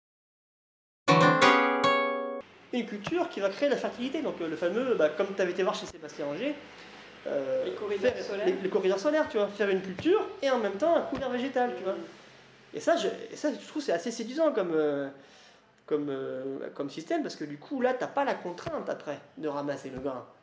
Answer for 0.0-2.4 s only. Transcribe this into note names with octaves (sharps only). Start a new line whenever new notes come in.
D3 E3 F#3 A3
C4 D4
B3 C#4 G4 G#4 C#5 F5
C#5